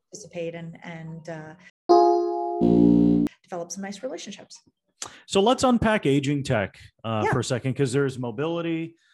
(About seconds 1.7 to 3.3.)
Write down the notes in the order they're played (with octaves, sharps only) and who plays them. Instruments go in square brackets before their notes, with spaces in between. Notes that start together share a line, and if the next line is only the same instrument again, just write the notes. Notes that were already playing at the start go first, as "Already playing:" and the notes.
[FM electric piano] F4 G#4
[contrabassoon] A#1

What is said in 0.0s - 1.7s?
participate and and uh,